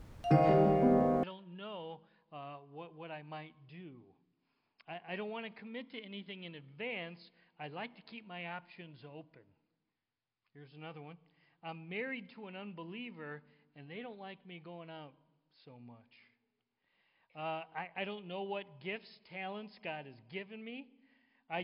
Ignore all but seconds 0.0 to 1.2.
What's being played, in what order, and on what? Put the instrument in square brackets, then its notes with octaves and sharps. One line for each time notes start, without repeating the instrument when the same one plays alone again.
[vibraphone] F5
[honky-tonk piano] D#3 [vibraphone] C5 D#5
[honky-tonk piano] G3
G3
B3
G3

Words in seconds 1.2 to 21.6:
don't know uh, what, what I might do. I, I don't want to commit to anything in advance. I like to keep my options open. Here's another one. I'm married to an unbeliever, and they don't like me going out so much. Uh, I, I don't know what gifts, talents God has given me. I